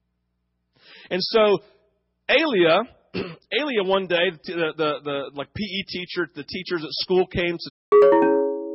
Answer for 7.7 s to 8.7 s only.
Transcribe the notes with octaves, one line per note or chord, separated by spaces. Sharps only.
G#4
C#5
E4
C#4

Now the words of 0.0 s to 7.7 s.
And so, Elia Elia one day, the, the, the like PE teacher, the teachers at school came to